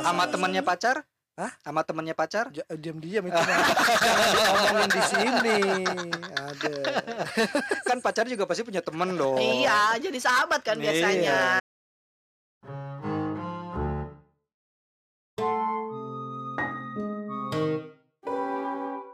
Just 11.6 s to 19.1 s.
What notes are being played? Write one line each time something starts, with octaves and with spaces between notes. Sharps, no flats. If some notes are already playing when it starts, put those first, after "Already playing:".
C#3
G#2 D#3
F3
D2
A3 A4 F#5 C6
C3 D#6
A#6
G#3
C3 C#6 D#6
D#3
C#4 G4 B4